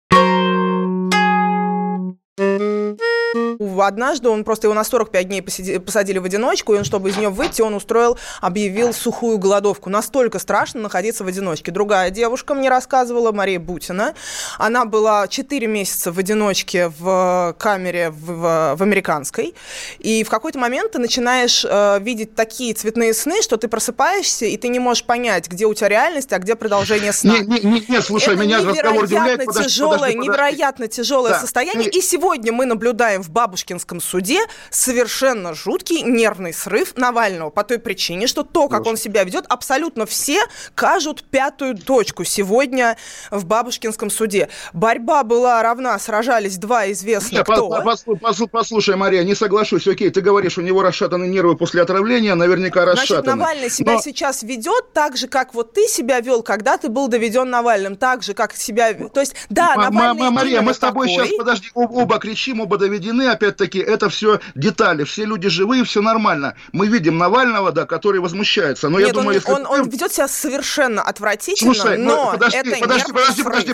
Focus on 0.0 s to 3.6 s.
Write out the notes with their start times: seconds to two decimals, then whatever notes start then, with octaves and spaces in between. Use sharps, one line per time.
0.12 F#3 A#4 C5 C#6
1.12 G#4
2.39 G3
2.59 G#3
3.01 A#4
3.34 A#3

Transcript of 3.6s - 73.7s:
однажды, он просто его на 45 дней посади, посадили в одиночку, и он, чтобы из нее выйти, он устроил, объявил сухую голодовку. Настолько страшно находиться в одиночке. Другая девушка мне рассказывала, Мария Бутина, она была 4 месяца в одиночке в камере в, в, в американской, и в какой-то момент ты начинаешь э, видеть такие цветные сны, что ты просыпаешься, и ты не можешь понять, где у тебя реальность, а где продолжение сна. Не, не, не, не слушай, это меня разговор удивляет. Подожди, тяжелое, подожди, подожди. невероятно тяжелое да. состояние. И сегодня мы наблюдаем в Бабушкинском суде совершенно жуткий нервный срыв Навального по той причине, что то, как Боже. он себя ведет, абсолютно все кажут пятую точку сегодня в Бабушкинском суде. Борьба была равна, сражались два известных Нет, кто. Послушай, послушай, Мария, не соглашусь. Окей, ты говоришь, у него расшатаны нервы после отравления, наверняка расшатаны. Значит, Навальный себя Но... сейчас ведет так же, как вот ты себя вел, когда ты был доведен Навальным, так же, как себя... То есть, да, М- Навальный... Мария, мы с тобой такой. сейчас, подожди, оба кричим, оба доведены, опять-таки, это все детали, все люди живые, все нормально. Мы видим Навального, да, который возмущается, но Нет, я думаю, он, если... Он, он ведет себя совершенно отвратительно, Слушай, но ну, подожди, это подожди, подожди, подожди,